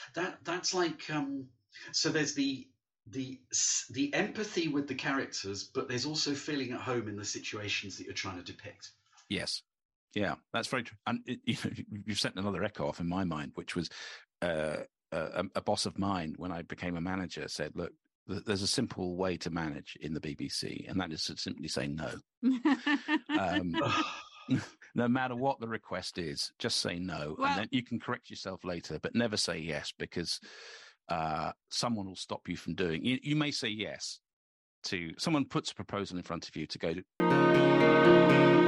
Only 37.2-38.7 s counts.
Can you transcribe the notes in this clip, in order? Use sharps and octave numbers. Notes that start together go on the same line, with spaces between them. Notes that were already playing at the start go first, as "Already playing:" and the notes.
Already playing: F3 A#3 D#4
C#3
C#3
A#3
F3
C#3